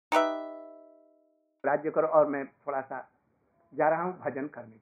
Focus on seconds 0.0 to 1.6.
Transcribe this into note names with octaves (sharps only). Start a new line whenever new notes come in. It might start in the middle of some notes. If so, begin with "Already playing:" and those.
D#4 G4 B4 E5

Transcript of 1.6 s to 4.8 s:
राज्य करो और मैं थोड़ा सा जा रहा हूँ भजन करने